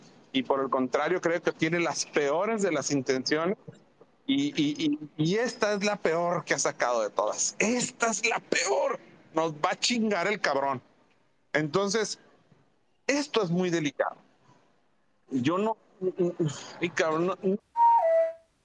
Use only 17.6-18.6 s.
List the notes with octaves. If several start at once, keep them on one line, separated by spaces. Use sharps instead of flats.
A#5
F#5
E5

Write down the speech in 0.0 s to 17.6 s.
y por el contrario creo que tiene las peores de las intenciones y, y, y, esta es la peor que ha sacado de todas. Esta es la peor. nos va a chingar el cabrón. Entonces, esto es muy delicado. Yo no, y cabrón, no,